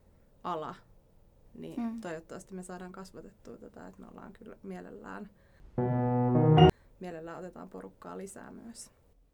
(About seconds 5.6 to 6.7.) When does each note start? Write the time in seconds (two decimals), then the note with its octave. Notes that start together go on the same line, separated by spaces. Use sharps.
5.78 B2
6.35 D#3
6.56 E2 F#4 F7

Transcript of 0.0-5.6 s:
ala, niin mm. toivottavasti me saadaan kasvatettua tätä, että me ollaan kyllä mielellään,